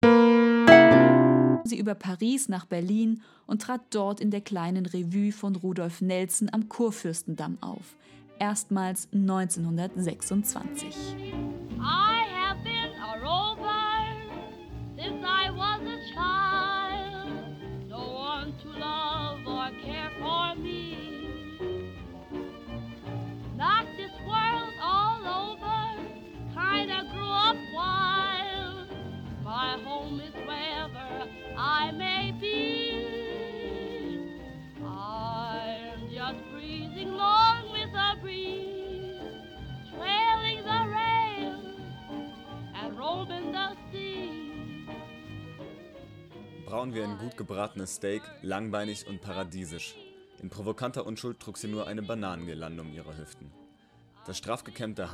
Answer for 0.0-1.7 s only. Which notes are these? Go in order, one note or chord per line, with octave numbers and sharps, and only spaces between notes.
A#3 B4
C#3 E4 F#5
C3 D4 F4